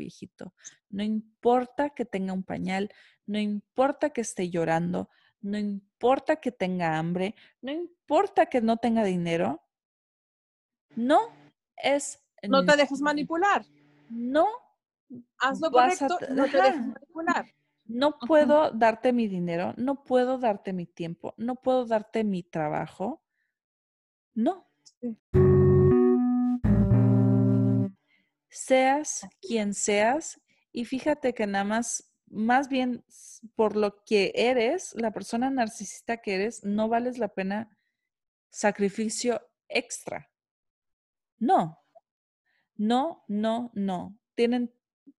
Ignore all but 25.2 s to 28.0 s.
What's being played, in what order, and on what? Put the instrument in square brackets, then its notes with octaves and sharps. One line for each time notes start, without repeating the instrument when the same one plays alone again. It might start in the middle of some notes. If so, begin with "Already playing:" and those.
[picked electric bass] F#2 C#3 G3 [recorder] F#4
[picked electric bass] B3
[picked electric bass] A1 G#3 [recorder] G3
[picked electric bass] A#2 C4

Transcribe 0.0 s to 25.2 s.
viejito, no importa que tenga un pañal, no importa que esté llorando, no importa que tenga hambre, no importa que no tenga dinero. No es no te dejes manipular. No. Haz lo correcto, no te dejes manipular. No puedo darte mi dinero, no puedo darte mi tiempo, no puedo darte mi trabajo. No.